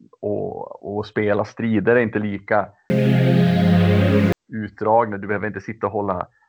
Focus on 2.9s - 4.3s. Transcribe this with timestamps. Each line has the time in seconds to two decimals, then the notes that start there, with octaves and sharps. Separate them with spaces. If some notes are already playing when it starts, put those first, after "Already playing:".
Already playing: C3 F3 G#3
3.30 G2 F3 G#3 F4
3.86 C#4